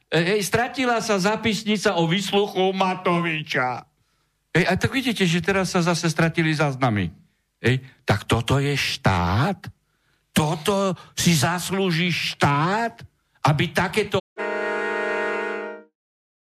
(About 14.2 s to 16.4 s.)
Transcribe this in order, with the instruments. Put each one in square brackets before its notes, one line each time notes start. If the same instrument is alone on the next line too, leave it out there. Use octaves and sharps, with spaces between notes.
[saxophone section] G#3 A3 D#4 F#4 A#4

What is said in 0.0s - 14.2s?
hej, stratila sa zapisnica o vysluchu Matoviča. Hej, a tak vidíte, že teraz sa zase stratili záznamy. Hej, tak toto je štát? Toto si zaslúži štát? Aby takéto